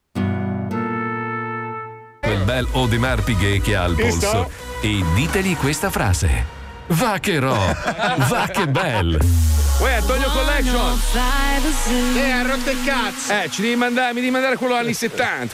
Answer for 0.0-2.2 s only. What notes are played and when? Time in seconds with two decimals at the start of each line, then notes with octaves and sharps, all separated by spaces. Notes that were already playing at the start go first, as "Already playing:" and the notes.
0.15 E2 G2 B2
0.71 A#2 A4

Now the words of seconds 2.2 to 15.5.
quel bel Audemars Piguet che ha al polso e ditegli questa frase. Va che ro, va che bel. Uè, Antonio Collection. Eh, ha rotto il cazzo. Eh, ci devi mandare, mi devi mandare quello anni 70,